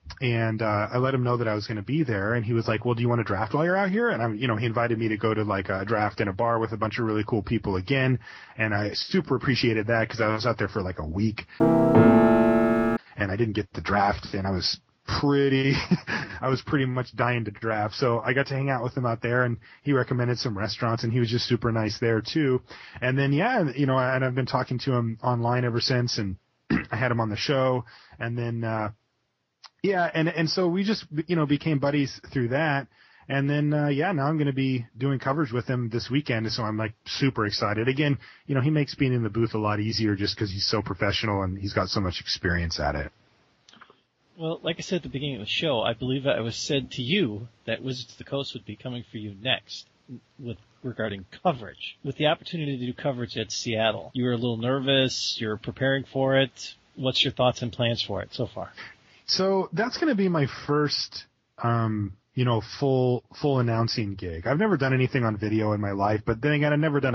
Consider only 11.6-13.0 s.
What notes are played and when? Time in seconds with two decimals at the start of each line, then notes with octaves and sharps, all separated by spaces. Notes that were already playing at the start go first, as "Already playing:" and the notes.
Already playing: C3 E3 A#3 E4
11.95 A#2 A3 E4